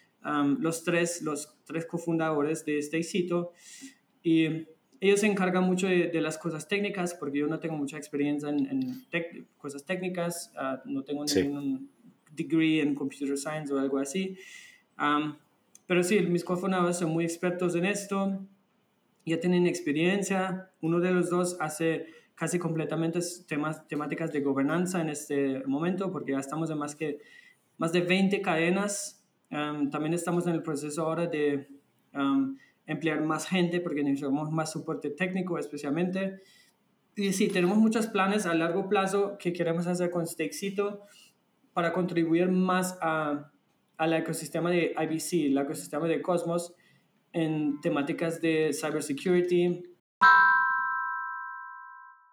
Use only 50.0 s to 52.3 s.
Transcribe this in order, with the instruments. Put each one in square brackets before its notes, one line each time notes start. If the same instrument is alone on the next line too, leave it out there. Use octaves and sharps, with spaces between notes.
[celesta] B5 C6 E6 G6